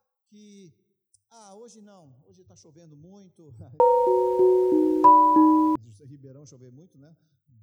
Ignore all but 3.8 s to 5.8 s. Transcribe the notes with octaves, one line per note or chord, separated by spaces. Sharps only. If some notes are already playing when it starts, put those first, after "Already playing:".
Already playing: B4 C5 A#5
F#4
F#4
D#4
D5 B5
D#4